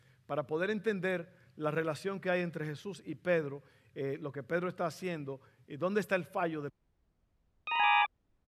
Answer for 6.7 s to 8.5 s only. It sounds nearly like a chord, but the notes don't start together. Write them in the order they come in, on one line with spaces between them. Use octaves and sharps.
D#6 A#5 B5 G#5 D6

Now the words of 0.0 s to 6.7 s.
para poder entender la relación que hay entre Jesús y Pedro, eh, lo que Pedro está haciendo y dónde está el fallo de